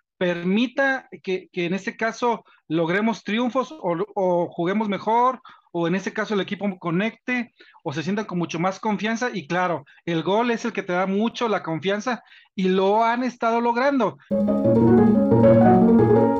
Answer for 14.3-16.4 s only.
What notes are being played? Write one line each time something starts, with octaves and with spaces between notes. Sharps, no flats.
G#3 C#5
C#4 D#5
A#2 C#5
A#4
A#2
F#4
G#3 G#4
C#4
A#2 A#4
C#5
A#2
C#5
F#5
F#3 D#5
A#3
A#4
A#2 G#4
G#4
C#4 A#4